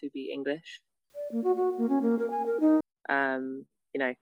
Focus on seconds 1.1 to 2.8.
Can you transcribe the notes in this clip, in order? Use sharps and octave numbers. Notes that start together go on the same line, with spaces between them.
D5
A#3
F#4
F#4
A#3
C#4
A#3
A#4
G#5
A#4
D#4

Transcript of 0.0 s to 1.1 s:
to be English.